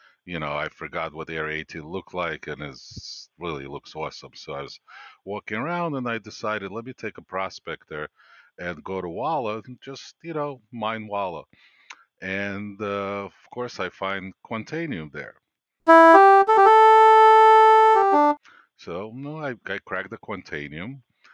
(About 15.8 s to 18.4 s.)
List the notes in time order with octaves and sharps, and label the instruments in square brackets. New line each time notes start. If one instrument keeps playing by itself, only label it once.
[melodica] E4
G4
A4
G4
A4
G4
D4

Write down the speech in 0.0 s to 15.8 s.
you know, I forgot what Area 18 looked like, and it really looks awesome. So I was walking around, and I decided, let me take a prospector and go to Wala and just, you know, mine Wala. And uh, of course, I find Quantanium there.